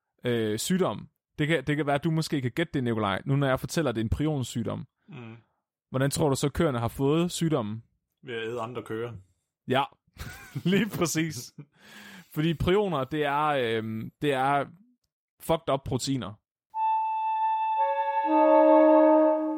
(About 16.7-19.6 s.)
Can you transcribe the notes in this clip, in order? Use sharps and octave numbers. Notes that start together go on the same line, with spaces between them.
A5
C#5
D#4